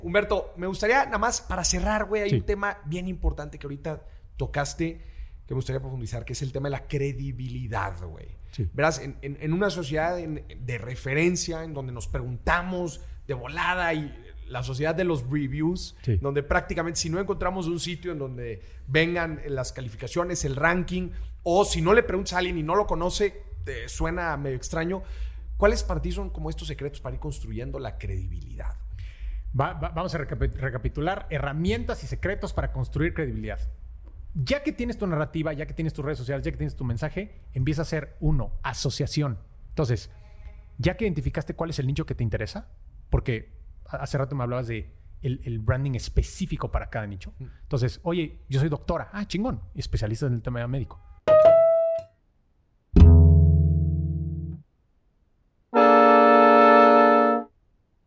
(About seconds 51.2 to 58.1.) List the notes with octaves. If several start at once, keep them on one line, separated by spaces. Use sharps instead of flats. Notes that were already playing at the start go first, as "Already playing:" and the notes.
D#5
E5
E2 D3
A#3 D4 G#4 A4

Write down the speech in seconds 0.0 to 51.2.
Humberto, me gustaría nada más para cerrar, güey, hay Sí. un tema bien importante que ahorita tocaste que me gustaría profundizar, que es el tema de la credibilidad, güey. Sí. Verás, en, en- en una sociedad de referencia, en donde nos preguntamos de volada y la sociedad de los reviews, Sí. donde prácticamente si no encontramos un sitio en donde vengan las calificaciones, el ranking, o si no le preguntas a alguien y no lo conoce, te suena medio extraño. ¿Cuáles para ti son como estos secretos para ir construyendo la credibilidad? Va- va- vamos a recapi- recapitular herramientas y secretos para construir credibilidad. Ya que tienes tu narrativa, ya que tienes tus redes sociales, ya que tienes tu mensaje, empieza a ser uno, asociación. Entonces, ya que identificaste cuál es el nicho que te interesa, porque hace rato me hablabas de el, el branding específico para cada nicho. Entonces, oye, yo soy doctora, ah, chingón, especialista en el tema médico.